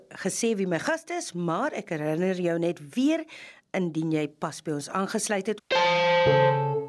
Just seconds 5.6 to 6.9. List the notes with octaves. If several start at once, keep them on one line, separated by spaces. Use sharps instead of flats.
C5 A5
C#3 A4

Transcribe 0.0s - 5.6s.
gesê wie my gaste is, maar ek herinner jou net weer indien jy pas by ons aangesluit het.